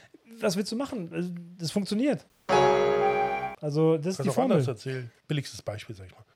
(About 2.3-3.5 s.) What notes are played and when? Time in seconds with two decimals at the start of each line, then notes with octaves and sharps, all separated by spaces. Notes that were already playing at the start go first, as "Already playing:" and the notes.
2.49 C2 C#3 F#3 G#4 A#4 G#5
2.99 G5